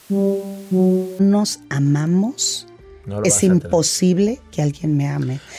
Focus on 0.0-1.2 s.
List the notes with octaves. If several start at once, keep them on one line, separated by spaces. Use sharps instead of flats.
G3
F#3